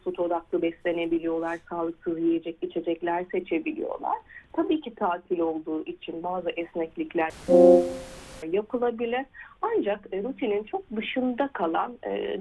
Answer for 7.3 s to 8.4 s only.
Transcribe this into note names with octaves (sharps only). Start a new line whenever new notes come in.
F#3 C4 F4 C5